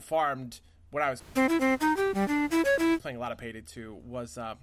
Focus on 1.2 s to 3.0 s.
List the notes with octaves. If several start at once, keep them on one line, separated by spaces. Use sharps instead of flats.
C4
E4
C4
D#4
G4
G3
D4
E4
C#5
E4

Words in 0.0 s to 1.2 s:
farmed when I was